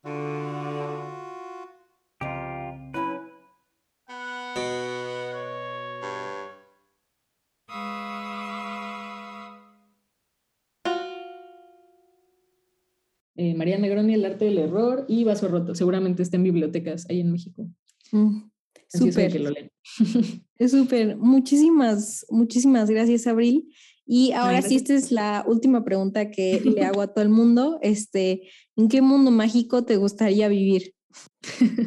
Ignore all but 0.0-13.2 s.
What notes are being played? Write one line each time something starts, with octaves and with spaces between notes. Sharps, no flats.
D3 F4 F#4
C2 F2 C#3 C4 F4 G4 A#5
F#3 C#4 E4 B4
B3 F#5
B2
C#5
G2
G#3 B4 F5 C#6 D#6 E6
F4 F#4